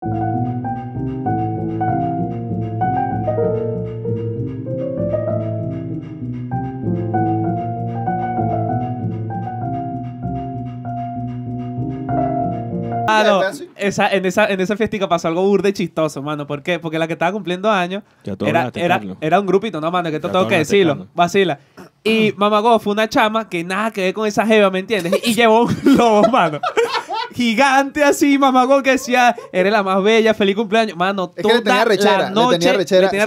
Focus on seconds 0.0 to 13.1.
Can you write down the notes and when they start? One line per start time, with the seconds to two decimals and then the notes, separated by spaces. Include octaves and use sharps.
0.02 A2 E3 F#5
0.12 F5
0.21 F#5
0.33 B2
0.64 B2 G5
0.94 C3 D#3
1.25 A2 E3 F#5
1.57 A2 E3
1.81 F#5
1.88 C3 E3 F5
2.18 A#2 F3
2.50 A2 F3
2.80 C3 F3 F#5
2.97 G5
3.11 A2 F3 F#5
3.27 D#5
3.37 A#4
3.42 A#2 F3 A4
3.73 A#2 F3
4.04 A2 F3 A#4
4.36 C3 D#3
4.66 C3 E3 C5
4.81 C#5
4.97 A2 F3 D5
5.13 D#5
5.28 A2 E3 E5
5.59 C3 E3
5.90 C3 D#3
6.21 B2
6.51 C3 F3 G5
6.83 A2 F3
7.14 A2 E3 F#5
7.44 A#2 F3 F5
7.75 A#2 F3
7.95 G5
8.06 A#2 F3 F#5
8.22 F#5
8.37 A2 E3 F5
8.53 E5
8.68 B2 F#5
9.00 A2 F3
9.30 A#2 F3 G5
9.46 F#5
9.61 C3 E3 F5
9.92 B2
10.23 C3 F3 F5
10.54 B2
10.85 B2 F5
11.16 B2
11.46 B2
11.77 C3 D#3
12.09 C3 F5
12.12 D#3
12.17 E5
12.25 F5
12.39 A#2 F3
12.70 A#2 F3
12.92 F5